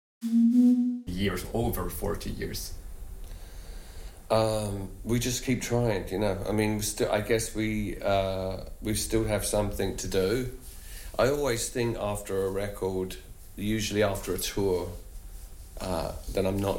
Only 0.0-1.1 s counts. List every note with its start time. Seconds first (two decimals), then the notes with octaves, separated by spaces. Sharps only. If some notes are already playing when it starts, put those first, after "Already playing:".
0.23 A#3
0.51 B3